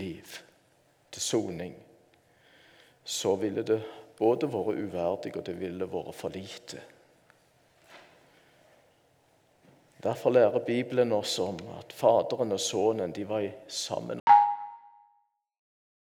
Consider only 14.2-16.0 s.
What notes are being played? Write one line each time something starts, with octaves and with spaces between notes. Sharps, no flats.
G#5 A#5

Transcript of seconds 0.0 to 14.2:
liv til soning, så ville det både vært uverdig og det ville vært for lite. Derfor lærer Bibelen oss om at Faderen og Sønnen de var sammen